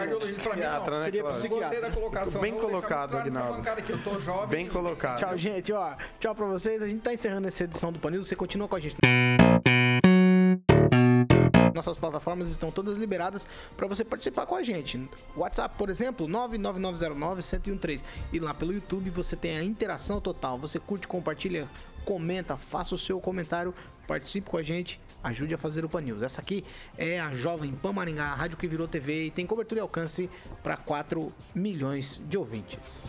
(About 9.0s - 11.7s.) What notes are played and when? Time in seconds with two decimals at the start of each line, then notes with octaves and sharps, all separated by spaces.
9.03 B2
9.39 A#1
9.66 B2
10.04 F#3
10.69 D1
10.92 B2
11.30 E1
11.54 A#1